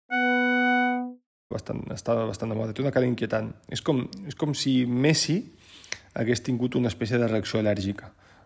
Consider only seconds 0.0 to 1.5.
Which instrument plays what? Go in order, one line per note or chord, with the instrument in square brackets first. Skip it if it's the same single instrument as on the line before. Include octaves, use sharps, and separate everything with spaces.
[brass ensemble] B3 [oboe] F#5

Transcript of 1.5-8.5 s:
bastant, està bastant de moda, té una cara inquietant. És com, és com si Messi hagués tingut una espècie de reacció al·lèrgica